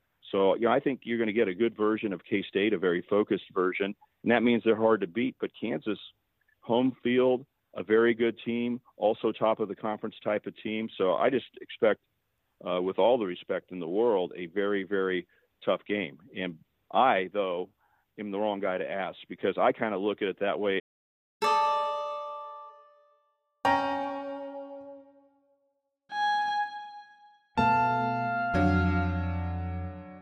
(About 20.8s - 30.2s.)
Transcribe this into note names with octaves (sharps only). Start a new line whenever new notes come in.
A4 D5 D#5
C#4 G5 A#5
G#5
B2 A3 B3 F5 A5
F2 D3 F#3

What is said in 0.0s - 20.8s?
So, you know, I think you're going to get a good version of K State, a very focused version, and that means they're hard to beat. But Kansas, home field, a very good team, also top of the conference type of team. So I just expect, uh, with all the respect in the world, a very, very tough game. And I, though, am the wrong guy to ask because I kind of look at it that way